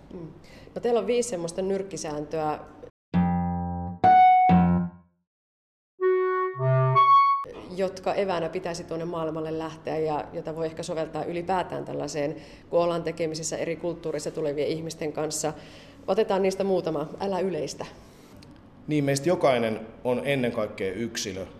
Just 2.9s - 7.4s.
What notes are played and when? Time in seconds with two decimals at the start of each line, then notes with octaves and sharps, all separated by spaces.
3.14 F2
4.04 F#5
4.49 F2
6.00 F#4
6.57 C3
6.96 C#6